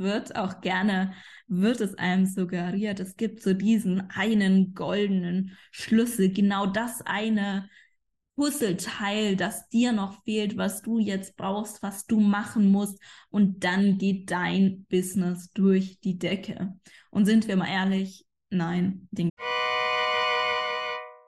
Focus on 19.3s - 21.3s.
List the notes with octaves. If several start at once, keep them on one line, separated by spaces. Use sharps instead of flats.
B4 D#5 F#5 C6 D6 F#6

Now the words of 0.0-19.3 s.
wird, auch gerne wird es einem suggeriert. Es gibt so diesen einen goldenen Schlüssel, genau das eine Puzzleteil, das dir noch fehlt, was du jetzt brauchst, was du machen musst. Und dann geht dein Business durch die Decke. Und sind wir mal ehrlich, nein, den